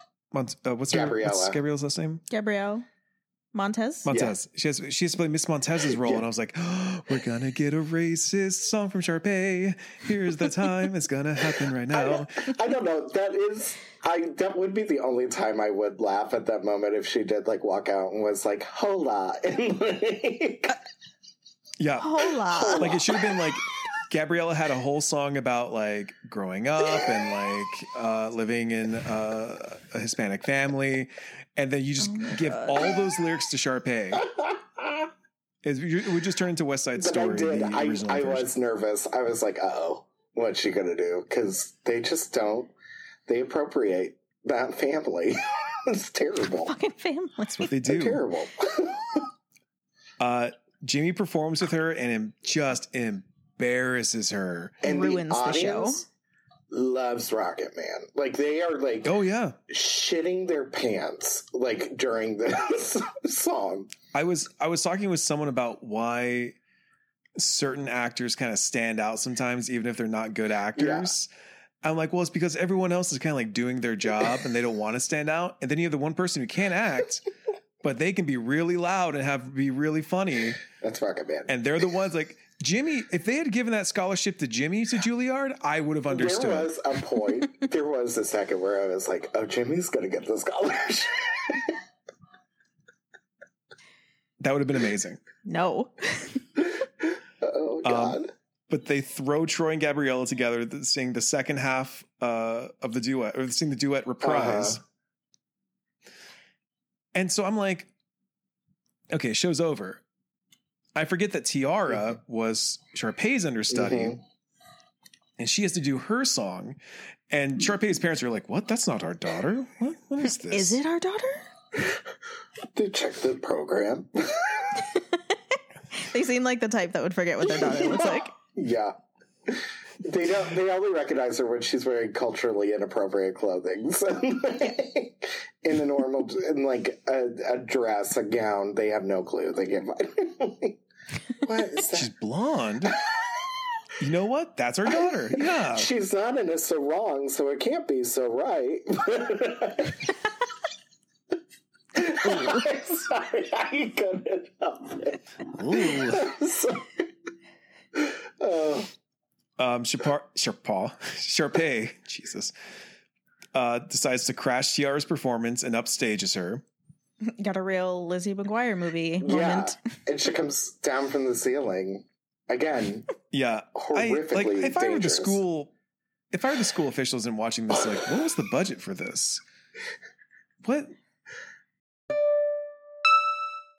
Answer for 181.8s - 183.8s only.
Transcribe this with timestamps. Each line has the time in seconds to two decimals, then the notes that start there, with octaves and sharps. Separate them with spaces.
182.10 D5
183.05 E6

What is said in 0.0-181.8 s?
Mont- uh what's her Gabriella. What's Gabriella's last name? Gabrielle Montez. Montez. She has she has to play Miss Montez's role, and I was like, oh, "We're gonna get a racist song from Sharpay. Here's the time. It's gonna happen right I now." don't, I don't know. That is, I that would be the only time I would laugh at that moment if she did like walk out and was like "Hola," and like, Yeah, Hola. like it should have been like Gabriella had a whole song about like growing up and like uh, living in uh, a Hispanic family, and then you just give all those lyrics to Sharpay. It, it would just turn into West Side but Story. I did. I I was nervous. I was like, "Oh, what's she gonna do?" Because they just don't. They appropriate that family. it's terrible. Fucking family. That's what they They're do. terrible. Uh, Jimmy performs with her and em- just embarrasses her. and Ruins the show. Loves Rocket Man. Like they are like Oh yeah, shitting their pants like during this song. I was I was talking with someone about why certain actors kind of stand out sometimes, even if they're not good actors. I'm like, well, it's because everyone else is kind of like doing their job and they don't want to stand out. And then you have the one person who can't act, but they can be really loud and have be really funny. That's Rocket Man. And they're the ones like Jimmy. If they had given that scholarship to Jimmy to Juilliard, I would have understood. There was a point. there was a second where I was like, "Oh, Jimmy's gonna get the scholarship." that would have been amazing. No. oh God! but they throw Troy and Gabriella together, th- sing the second half uh, of the duet, or sing the duet reprise. Uh-huh. And so I'm like, okay, show's over. I forget that Tiara was Sharpay's understudy, Mhm. and she has to do her song. And Sharpay's parents are like, "What? That's not our daughter. What? What is this? Is it our daughter? They checked the program. They seem like the type that would forget what their daughter looks like. yeah. They don't. They only recognize her when she's wearing culturally inappropriate clothing. So, in a normal, in like a, a dress, a gown, they have no clue. They can't get what is She's blonde. You know what? That's our daughter. Yeah. She's not in a sarong, so it can't be so right. I'm sorry, I couldn't help it. Ooh. Sorry. Oh. Um, Sharpar, Sharpa, Sharpay, Jesus, uh, decides to crash Tiara's performance and upstages her. Got a real Lizzie McGuire movie Yeah, moment. and she comes down from the ceiling again. Yeah, I, Horrifically like if I were the school, if I were the school officials and watching this, like, what was the budget for this? What?